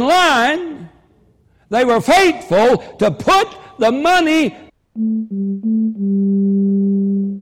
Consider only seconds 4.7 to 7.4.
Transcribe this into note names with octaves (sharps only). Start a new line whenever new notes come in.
A3
G3
A3
G3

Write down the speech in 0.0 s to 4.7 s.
line, they were faithful to put the money